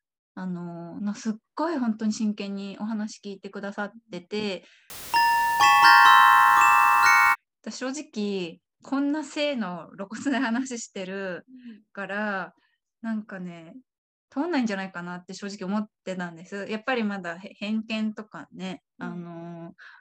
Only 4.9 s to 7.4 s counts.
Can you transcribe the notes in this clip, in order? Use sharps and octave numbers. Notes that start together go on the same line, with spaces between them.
A#5 A6
G#5 C#6 A6 B6 E7
A#5 C6 F6 G6 A6 A#6
C6 E6
D6 E7
F6 F#6 A#6 C#7